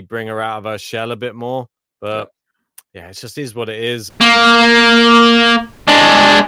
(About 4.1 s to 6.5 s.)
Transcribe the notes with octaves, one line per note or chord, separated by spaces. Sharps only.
A#3
G#3 D4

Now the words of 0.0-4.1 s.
bring her out of her shell a bit more. But yeah, it just is what it is.